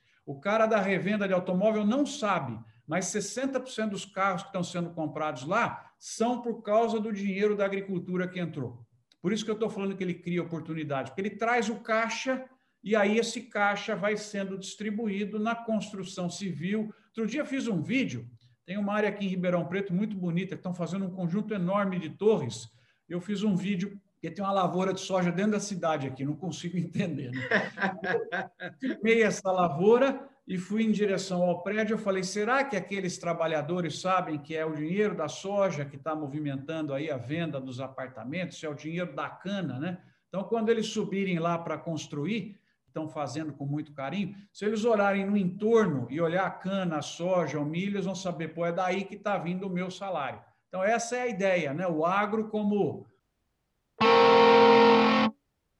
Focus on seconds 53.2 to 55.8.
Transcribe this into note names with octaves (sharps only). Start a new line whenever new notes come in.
A3 C4 A#4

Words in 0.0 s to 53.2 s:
o cara da revenda de automóvel não sabe, mas 60% dos carros que estão sendo comprados lá são por causa do dinheiro da agricultura que entrou. Por isso que eu estou falando que ele cria oportunidade, porque ele traz o caixa e aí esse caixa vai sendo distribuído na construção civil. Outro dia fiz um vídeo, tem uma área aqui em Ribeirão Preto muito bonita, que estão fazendo um conjunto enorme de torres eu fiz um vídeo que tem uma lavoura de soja dentro da cidade aqui, não consigo entender. Né? Essa lavoura e fui em direção ao prédio. Eu falei: será que aqueles trabalhadores sabem que é o dinheiro da soja que está movimentando aí a venda dos apartamentos? É o dinheiro da cana, né? Então, quando eles subirem lá para construir, estão fazendo com muito carinho, se eles olharem no entorno e olhar a cana, a soja, o milho, eles vão saber, pô, é daí que está vindo o meu salário. Então, essa é a ideia, né? O agro como